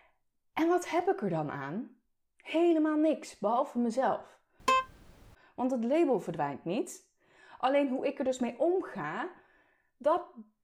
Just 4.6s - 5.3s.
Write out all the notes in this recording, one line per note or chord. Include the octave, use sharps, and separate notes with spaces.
C5